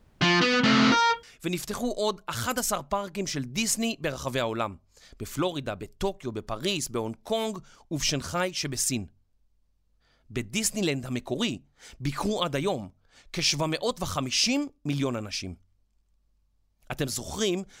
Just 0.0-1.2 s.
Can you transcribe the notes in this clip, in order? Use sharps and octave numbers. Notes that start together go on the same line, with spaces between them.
F3
B3
A3 C4
A#4